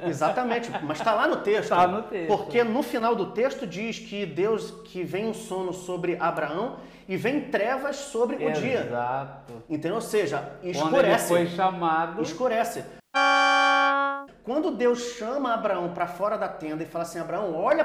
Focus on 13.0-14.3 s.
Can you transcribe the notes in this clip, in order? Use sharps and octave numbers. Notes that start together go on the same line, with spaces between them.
C#4 D5 G5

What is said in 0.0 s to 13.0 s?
Exatamente, mas está lá no texto. Tá no texto. Porque no final do texto diz que Deus que vem um sono sobre Abraão e vem trevas sobre o dia. Exato. Entendeu? Ou seja, Quando ele escurece. foi chamado, Escurece.